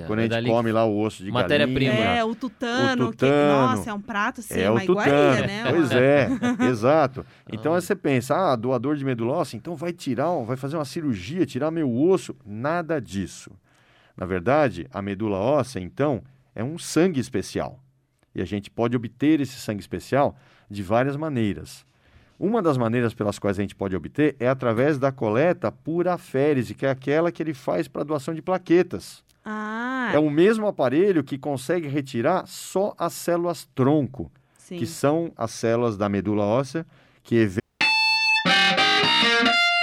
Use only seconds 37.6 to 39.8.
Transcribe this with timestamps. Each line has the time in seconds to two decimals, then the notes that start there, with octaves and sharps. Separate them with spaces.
37.82 A5
38.46 F#3 G5
38.78 G#4 G5
39.03 B1 A#5
39.23 A#3
39.46 F5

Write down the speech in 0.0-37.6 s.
Quando a é gente dali come lá o osso de Matéria-prima. galinha. É, o tutano, O que- tutano. nossa, é um prato assim, É uma o tutano. iguaria, né? Pois é, exato. Então aí você pensa, ah, doador de medula óssea, então vai tirar, vai fazer uma cirurgia, tirar meu osso. Nada disso. Na verdade, a medula óssea, então, é um sangue especial. E a gente pode obter esse sangue especial de várias maneiras. Uma das maneiras pelas quais a gente pode obter é através da coleta por aférese, que é aquela que ele faz para doação de plaquetas. Ah, É o mesmo aparelho que consegue retirar só as células tronco, sim. que são as células da medula óssea, que,